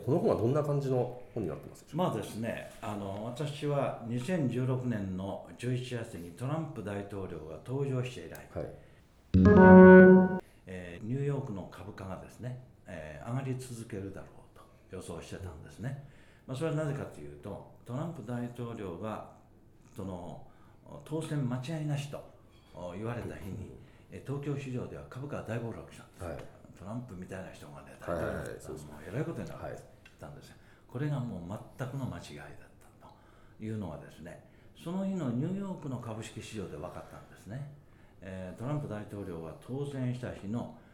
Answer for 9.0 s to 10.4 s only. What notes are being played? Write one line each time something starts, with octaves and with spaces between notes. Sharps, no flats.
F#2
G#3
F#3